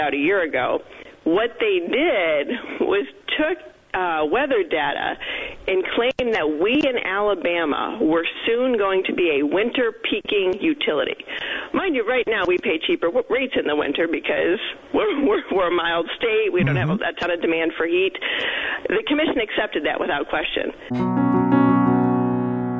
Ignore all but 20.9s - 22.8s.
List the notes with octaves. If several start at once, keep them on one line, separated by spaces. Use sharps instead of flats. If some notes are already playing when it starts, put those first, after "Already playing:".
Already playing: B2
F#3
B2 C#4
F#3
B2 C#4
F#3
B2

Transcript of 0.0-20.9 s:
out a year ago. What they did was took uh, weather data and claimed that we in Alabama were soon going to be a winter peaking utility. Mind you, right now we pay cheaper rates in the winter because we're, we're, we're a mild state. We don't mm-hmm. have a ton of demand for heat. The commission accepted that without question.